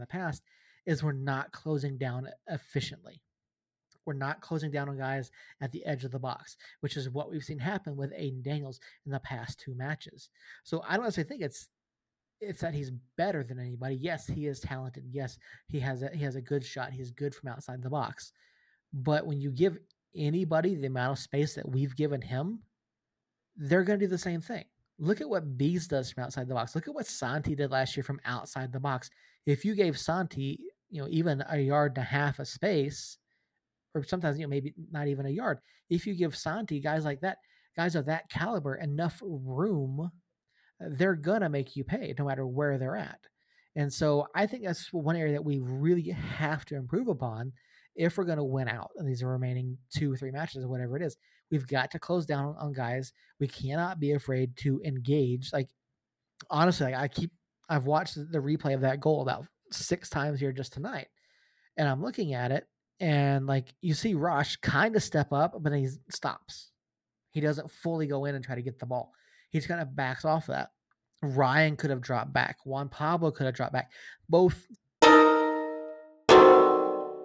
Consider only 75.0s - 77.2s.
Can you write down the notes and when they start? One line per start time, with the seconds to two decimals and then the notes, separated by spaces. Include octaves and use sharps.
75.02 D#4 A4 A#4
76.29 D#3 G3 C4 F#4 A4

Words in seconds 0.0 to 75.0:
the past, is we're not closing down efficiently. We're not closing down on guys at the edge of the box, which is what we've seen happen with Aidan Daniels in the past two matches. So I don't necessarily think it's it's that he's better than anybody. Yes, he is talented. Yes, he has a he has a good shot. He's good from outside the box. But when you give anybody the amount of space that we've given him, they're going to do the same thing. Look at what Bees does from outside the box. Look at what Santi did last year from outside the box. If you gave Santi, you know, even a yard and a half of space, or sometimes you know maybe not even a yard, if you give Santi guys like that, guys of that caliber, enough room, they're gonna make you pay no matter where they're at. And so I think that's one area that we really have to improve upon if we're going to win out in these remaining two or three matches or whatever it is. We've got to close down on guys. We cannot be afraid to engage. Like honestly, like I keep I've watched the replay of that goal about six times here just tonight, and I'm looking at it and like you see Rush kind of step up, but he stops. He doesn't fully go in and try to get the ball. He just kind of backs off that. Ryan could have dropped back. Juan Pablo could have dropped back. Both